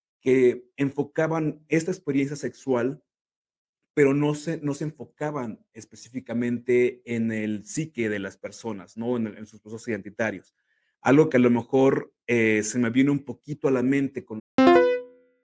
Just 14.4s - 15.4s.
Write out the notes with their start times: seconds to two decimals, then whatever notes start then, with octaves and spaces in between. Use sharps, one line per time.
14.58 C4
14.67 F4
14.75 B4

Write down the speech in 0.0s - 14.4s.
que enfocaban esta experiencia sexual, pero no se, no se enfocaban específicamente en el psique de las personas, ¿no? en, sus procesos identitarios. Algo que a lo mejor eh, se me viene un poquito a la mente con